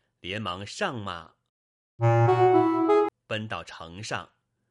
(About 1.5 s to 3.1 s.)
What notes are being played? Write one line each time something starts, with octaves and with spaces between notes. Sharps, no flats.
A#2
F#4
E4
G#4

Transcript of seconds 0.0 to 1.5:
连忙上马，